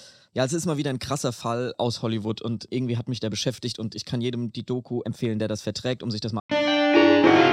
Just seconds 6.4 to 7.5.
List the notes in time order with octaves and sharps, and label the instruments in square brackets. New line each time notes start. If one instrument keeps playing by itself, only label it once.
[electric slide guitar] D4
[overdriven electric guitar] G5
[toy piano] E4 G#4 [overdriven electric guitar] G#5 A#5
[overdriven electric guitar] D#3 [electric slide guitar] C4 F#4 [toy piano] E4 G#4
[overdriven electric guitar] C#2 F4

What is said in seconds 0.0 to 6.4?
Ja, es ist mal wieder ein krasser Fall aus Hollywood und irgendwie hat mich der beschäftigt und ich kann jedem die Doku empfehlen, der das verträgt, um sich das mal